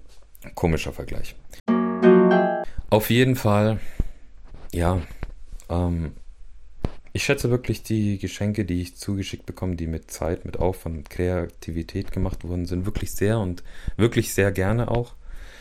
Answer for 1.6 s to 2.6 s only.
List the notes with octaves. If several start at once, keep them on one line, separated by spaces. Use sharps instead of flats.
F#2 A#3
F3 F#3 A#3 F#4 D#5 G6
G#4 E5 G5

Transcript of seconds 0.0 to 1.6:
komischer Vergleich.